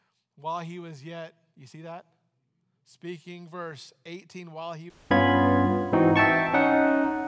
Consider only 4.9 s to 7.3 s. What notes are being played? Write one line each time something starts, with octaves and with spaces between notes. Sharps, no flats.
G2 B3 C#4 F4 B5 G#6
G#2 E3 C4 D#4 F#4
E5 G5 A5 C#6
C#4 D#4 F#5